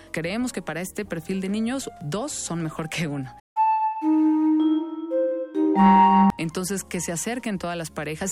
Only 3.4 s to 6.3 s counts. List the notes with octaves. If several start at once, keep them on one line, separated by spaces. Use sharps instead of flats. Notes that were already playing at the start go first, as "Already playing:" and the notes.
A5
D#4
E4
C5
D#4 G4
G3 A#5 C#6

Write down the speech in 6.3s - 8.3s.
Entonces, que se acerquen todas las parejas.